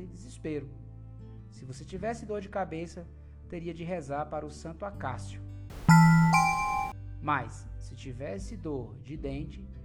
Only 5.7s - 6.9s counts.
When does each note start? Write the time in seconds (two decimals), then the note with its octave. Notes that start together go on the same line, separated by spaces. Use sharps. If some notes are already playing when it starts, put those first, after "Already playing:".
5.89 E3 A5 F6 B6
6.33 G5 G#5 C6 D7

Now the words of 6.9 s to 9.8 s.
Mas, se tivesse dor de dente,